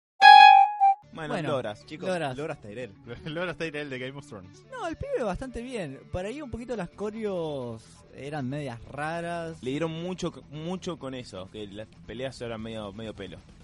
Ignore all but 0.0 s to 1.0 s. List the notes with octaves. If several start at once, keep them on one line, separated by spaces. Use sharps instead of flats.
G5 G#5
G5